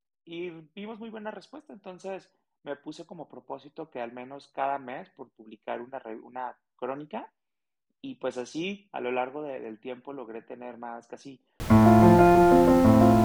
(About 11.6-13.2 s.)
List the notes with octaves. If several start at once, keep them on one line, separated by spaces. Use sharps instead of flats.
A2
F4
F3
F4
F3
C4
C4
A2
F4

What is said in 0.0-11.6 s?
Y vimos muy buena respuesta, entonces me puse como propósito que al menos cada mes por publicar una, una crónica y pues así, a lo largo del tiempo, logré tener más, casi